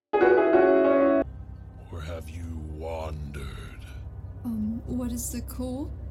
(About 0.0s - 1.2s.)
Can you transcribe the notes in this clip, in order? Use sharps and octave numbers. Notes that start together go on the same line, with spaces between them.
G#4
F#4 B4
E4 G#4
C#4 F#4
E4
C#4
E4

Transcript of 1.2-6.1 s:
Or have you wandered? Um, what is the core?